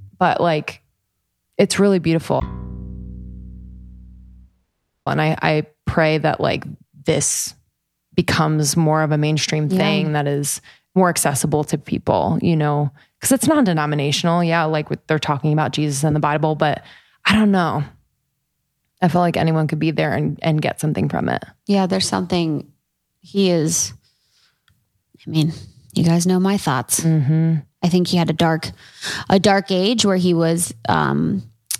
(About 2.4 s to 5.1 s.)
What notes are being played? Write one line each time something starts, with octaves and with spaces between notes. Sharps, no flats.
B1 G2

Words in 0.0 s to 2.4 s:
But like it's really beautiful.